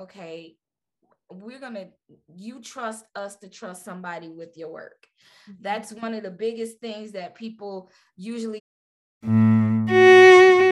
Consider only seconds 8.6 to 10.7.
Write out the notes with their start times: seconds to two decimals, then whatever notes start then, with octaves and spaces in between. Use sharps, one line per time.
9.26 A2
9.92 F#4